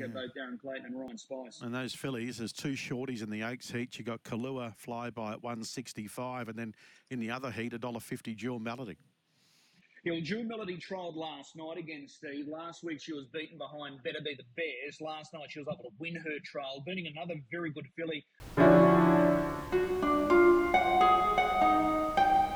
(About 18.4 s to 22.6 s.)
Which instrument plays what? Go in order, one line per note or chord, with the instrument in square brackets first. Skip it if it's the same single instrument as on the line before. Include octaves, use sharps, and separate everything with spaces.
[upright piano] D3 F3 C#4 D4 E4 F#4
[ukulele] F#4
D4
F4
F#5
G#4
F#5
D#4
G5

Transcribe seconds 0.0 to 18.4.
yeah. both Darren Clayton and Ryan Spice. And those fillies, there's two shorties in the Oaks heat. You got Kalua flyby at 165, and then in the other heat, a dollar fifty dual melody. Yeah, June Melody trialled last night against Steve. Last week she was beaten behind Better Be the Bears. Last night she was able to win her trial, beating another very good filly